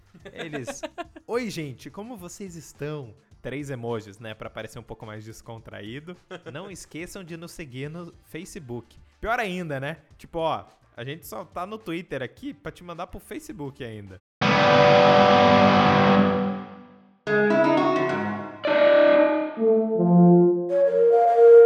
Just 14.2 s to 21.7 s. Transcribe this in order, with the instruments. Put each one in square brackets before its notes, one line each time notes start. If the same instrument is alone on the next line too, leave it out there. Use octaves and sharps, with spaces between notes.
[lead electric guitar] G3 B3
[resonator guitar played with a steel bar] G#3
E4
D#4
F#4
F3
G#2
[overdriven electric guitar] D#4 D5
[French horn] A3
F3
[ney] C#5
A#4
F5
A#4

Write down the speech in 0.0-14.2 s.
eles. Oi, gente, como vocês estão? Três emojis, né? Pra parecer um pouco mais descontraído. Não esqueçam de nos seguir no Facebook. Pior ainda, né? Tipo, ó, a gente só tá no Twitter aqui pra te mandar pro Facebook ainda.